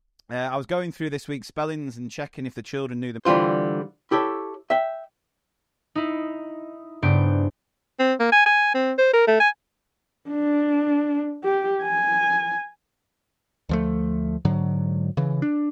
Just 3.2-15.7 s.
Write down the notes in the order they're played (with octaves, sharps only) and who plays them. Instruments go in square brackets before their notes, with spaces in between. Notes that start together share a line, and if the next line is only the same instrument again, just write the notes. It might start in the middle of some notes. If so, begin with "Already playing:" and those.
[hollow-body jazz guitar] D3 E3 G3 F4 C5
E4 G4 A4 C#5
E5 G5
[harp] D#4 E4
G2 C#3 B3 C5 D5 D7
[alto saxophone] C4
A#3
G#5
G#5
C4
C5
A#4
A3
G#5
[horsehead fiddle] D4
G4
G#5
[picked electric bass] D2 F3 A3
G#2 D3 F#3
C#3 E3
D4